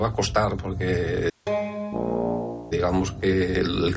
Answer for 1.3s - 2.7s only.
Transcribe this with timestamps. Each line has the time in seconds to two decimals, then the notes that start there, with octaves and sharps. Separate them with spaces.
1.47 G#3
1.92 A#1